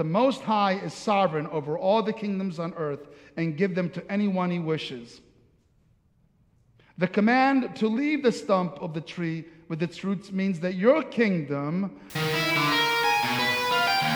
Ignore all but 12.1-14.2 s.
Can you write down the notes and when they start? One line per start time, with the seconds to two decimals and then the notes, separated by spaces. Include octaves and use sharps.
12.15 D#3
12.33 E4
12.56 D3
12.72 A#4
13.05 G#5
13.23 B2
13.39 B4
13.72 F4
13.88 G5
14.02 D#2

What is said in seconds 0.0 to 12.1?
the Most High is sovereign over all the kingdoms on earth and give them to anyone he wishes. The command to leave the stump of the tree with its roots means that your kingdom